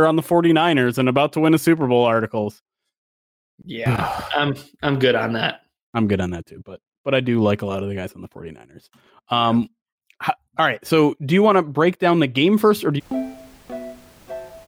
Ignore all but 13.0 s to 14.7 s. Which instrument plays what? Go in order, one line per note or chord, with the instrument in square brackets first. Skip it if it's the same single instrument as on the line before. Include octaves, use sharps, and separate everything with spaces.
[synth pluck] C4 [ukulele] A4 E5 G5
[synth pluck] B3 [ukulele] F#4 B4 E5
[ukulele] F#4 C5 E5 A5